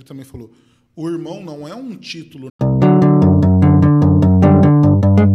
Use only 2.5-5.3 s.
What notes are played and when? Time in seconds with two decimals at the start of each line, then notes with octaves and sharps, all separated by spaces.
2.61 C2
2.82 D3 F#3
3.02 D3
3.22 F#2
3.42 F#2
3.62 D3
3.82 D3
4.02 F#2
4.22 F#2
4.42 D3 G3
4.63 D3
4.83 G2
5.03 G2
5.17 G#3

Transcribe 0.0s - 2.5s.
também falou: o irmão não é um título,